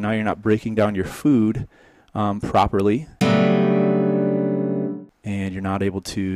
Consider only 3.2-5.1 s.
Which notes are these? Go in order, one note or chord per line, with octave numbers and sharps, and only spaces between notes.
C#3 F#3 G3 A3 B3 D4